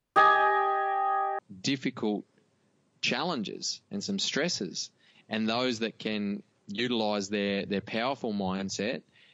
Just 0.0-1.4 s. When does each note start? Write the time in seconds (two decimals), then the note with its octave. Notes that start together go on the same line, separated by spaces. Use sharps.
0.16 G4 D#5 G#5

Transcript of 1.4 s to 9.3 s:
difficult challenges and some stresses. And those that can utilize their, their powerful mindset,